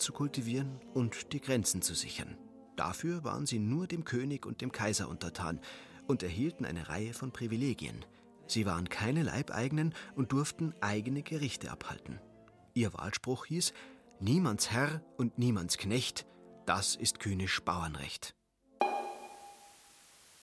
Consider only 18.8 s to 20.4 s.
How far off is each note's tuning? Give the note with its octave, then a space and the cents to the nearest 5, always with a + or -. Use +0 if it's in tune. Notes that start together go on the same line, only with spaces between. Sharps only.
A4 +0 G#5 -40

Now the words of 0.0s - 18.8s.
zu kultivieren und die Grenzen zu sichern. Dafür waren sie nur dem König und dem Kaiser untertan und erhielten eine Reihe von Privilegien. Sie waren keine Leibeigenen und durften eigene Gerichte abhalten. Ihr Wahlspruch hieß: Niemands Herr und niemands Knecht, das ist kühnisch Bauernrecht.